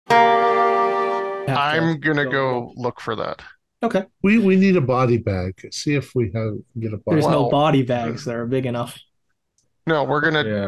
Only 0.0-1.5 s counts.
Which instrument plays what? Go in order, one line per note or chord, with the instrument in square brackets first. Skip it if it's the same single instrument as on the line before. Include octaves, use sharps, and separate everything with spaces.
[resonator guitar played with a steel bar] A#3 [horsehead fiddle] G4 D5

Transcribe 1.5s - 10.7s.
have I'm gonna go go look. look for that. Okay. We we need a body bag. See if we have get a body. Bag. There's no body bags that are big enough. No, we're gonna Yeah.